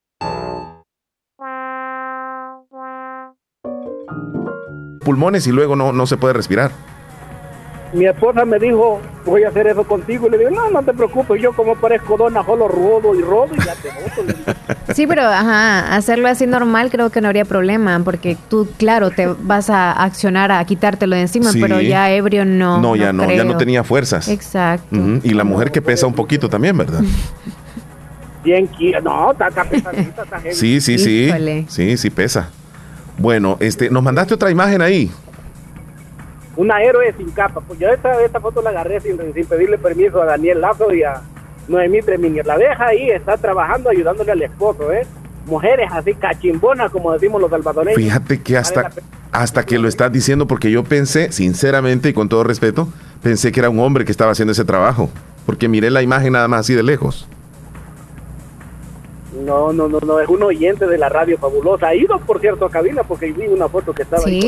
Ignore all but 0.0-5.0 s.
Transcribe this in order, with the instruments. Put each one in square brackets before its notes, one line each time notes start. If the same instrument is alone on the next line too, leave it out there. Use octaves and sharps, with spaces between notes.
[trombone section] B1 [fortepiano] E2 [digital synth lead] A5
[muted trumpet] C4
C4
[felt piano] B3 C#5 D5
D4 A#4 C5
A#1 D#3 D#6 F6
E3 G3 A3 B3 F4
A#4 C#5 C6 F6
D2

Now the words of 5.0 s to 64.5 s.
pulmones y luego no, no se puede respirar. Mi esposa me dijo, voy a hacer eso contigo. Y le digo, no, no te preocupes, yo como parezco dona, solo rodo y rodo y ya te digo, Sí, pero ajá, hacerlo así normal creo que no habría problema, porque tú, claro, te vas a accionar a quitártelo de encima, Sí. pero ya ebrio no. No, ya no, ya no tenía fuerzas. Exacto. Y la mujer que pesa un poquito también, ¿verdad? 100 kilos, no, está está pesadita, está heavy. Sí, sí, sí. Híjole. Sí, sí pesa. Bueno, este, nos mandaste otra imagen ahí. Una héroe sin capa. Pues yo esta, esta foto la agarré sin, sin pedirle permiso a Daniel Lazo y a Noemí Treminier. La deja ahí, está trabajando, ayudándole al esposo, ¿eh? Mujeres así cachimbonas, como decimos los salvadoreños. Fíjate que hasta, hasta que lo estás diciendo, porque yo pensé, sinceramente y con todo respeto, pensé que era un hombre que estaba haciendo ese trabajo. Porque miré la imagen nada más así de lejos. No, no, no, no, es un oyente de la radio fabulosa. Ha ido, por cierto, a cabina porque vi una foto que estaba ahí.